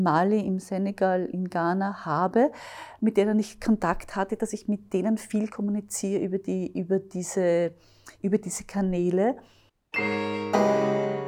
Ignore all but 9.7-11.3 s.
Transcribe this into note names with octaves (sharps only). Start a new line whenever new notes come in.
G#2 A#4 C#5 C7 E7
C#3 F#3 G#3 B3 E4 G4 B4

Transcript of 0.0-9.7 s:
Mali, im Senegal, in Ghana habe, mit denen ich Kontakt hatte, dass ich mit denen viel kommuniziere über, die, über, diese, über diese Kanäle,